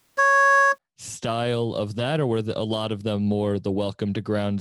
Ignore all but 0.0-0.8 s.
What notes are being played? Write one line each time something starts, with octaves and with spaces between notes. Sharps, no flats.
C#5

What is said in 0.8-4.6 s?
style of that, or were the, a lot of them more the Welcome to Ground